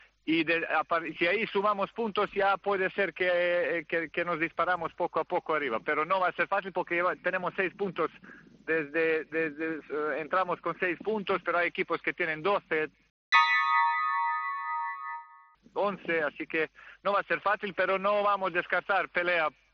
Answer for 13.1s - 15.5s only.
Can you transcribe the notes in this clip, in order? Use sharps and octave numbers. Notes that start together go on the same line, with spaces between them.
A#5 C#6 D#6 A6 B6